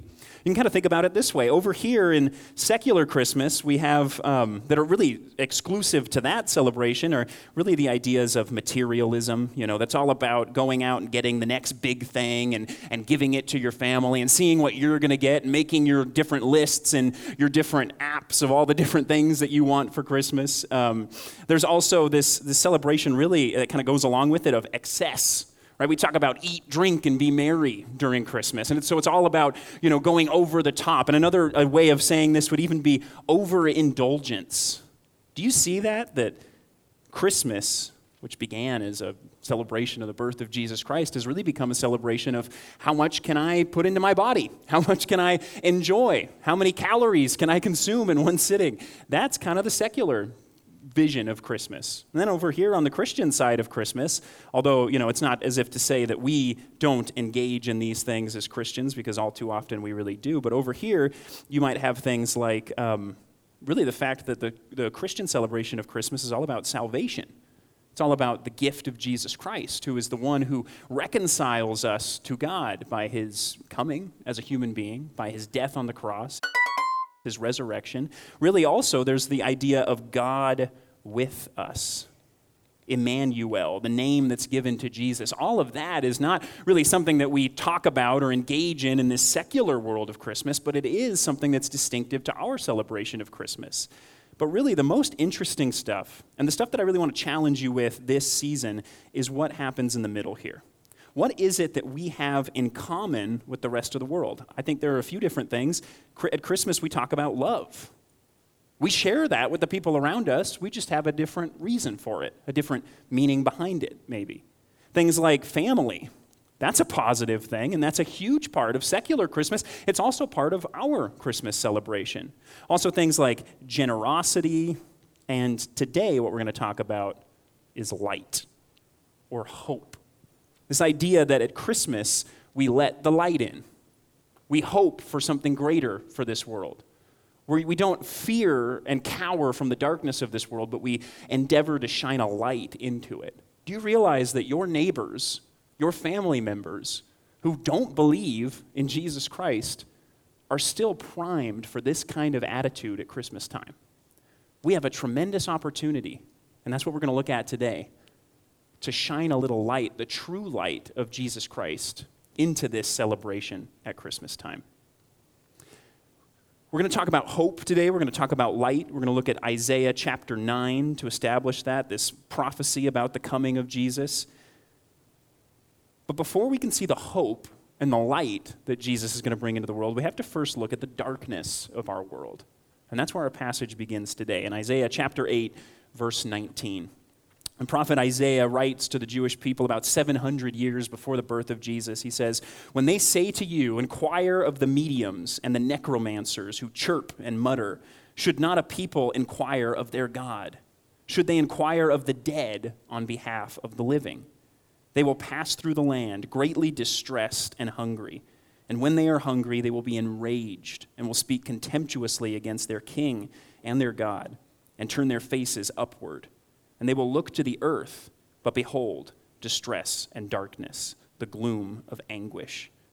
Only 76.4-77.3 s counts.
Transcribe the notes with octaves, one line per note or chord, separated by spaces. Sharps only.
F#6
B5
C#6
C6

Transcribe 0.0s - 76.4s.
You can kind of think about it this way. Over here in secular Christmas, we have um, that are really exclusive to that celebration are really the ideas of materialism. You know, that's all about going out and getting the next big thing and, and giving it to your family and seeing what you're going to get and making your different lists and your different apps of all the different things that you want for Christmas. Um, there's also this, this celebration, really, that kind of goes along with method of excess right? We talk about eat drink and be merry during christmas. And so it's all about you know going over the top. And another way of saying this would even be overindulgence. Do you see that? That christmas which began as a celebration of the birth of jesus christ has really become a celebration of how much can i put into my body? How much can i enjoy? How many calories can i consume in one sitting? That's kind of the secular vision of Christmas. And then over here on the Christian side of Christmas, although, you know, it's not as if to say that we don't engage in these things as Christians, because all too often we really do, but over here, you might have things like um, really the fact that the, the Christian celebration of Christmas is all about salvation. It's all about the gift of Jesus Christ, who is the one who reconciles us to God by his coming as a human being, by his death on the cross,